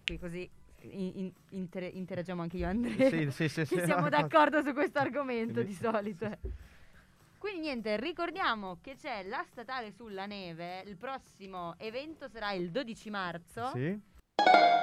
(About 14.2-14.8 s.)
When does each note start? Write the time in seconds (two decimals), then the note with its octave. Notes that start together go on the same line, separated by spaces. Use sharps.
14.39 G#5
14.46 F#5
14.54 D#3 F5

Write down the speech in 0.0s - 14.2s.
Qui così in- in- inter- interagiamo anche io e Andrea. Sì, sì, sì, che sì. siamo d'accordo su questo argomento di Quindi- solito. eh. Quindi niente, ricordiamo che c'è la statale sulla neve. Il prossimo evento sarà il 12 marzo, Sì?